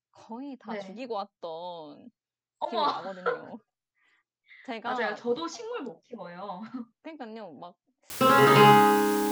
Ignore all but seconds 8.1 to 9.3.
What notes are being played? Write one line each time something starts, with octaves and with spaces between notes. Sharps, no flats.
C4
C#4
C#3
D#4
G#3